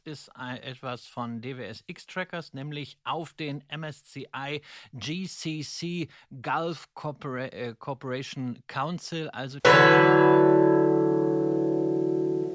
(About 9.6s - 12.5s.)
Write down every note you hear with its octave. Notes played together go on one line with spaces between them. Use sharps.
D3 E3 F#3 B4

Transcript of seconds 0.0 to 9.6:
ist etwas von DWS X-Trackers, nämlich auf den MSCI GCC Gulf äh, Corporation Council, also